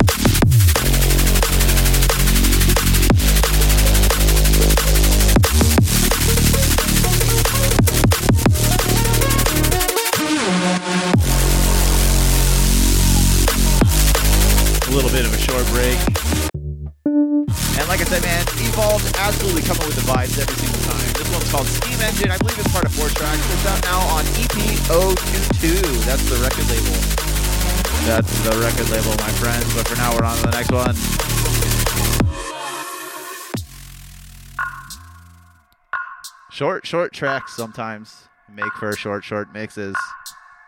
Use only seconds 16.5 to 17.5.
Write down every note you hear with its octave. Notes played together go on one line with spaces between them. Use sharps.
D2
D4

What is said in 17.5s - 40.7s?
Like I said, man, Evolved absolutely coming with the vibes every single time. This one's called Steam Engine. I believe it's part of four tracks. It's out now on E EP022. That's the record label. That's the record label, my friends. But for now, we're on to the next one. Short, short tracks sometimes make for short, short mixes.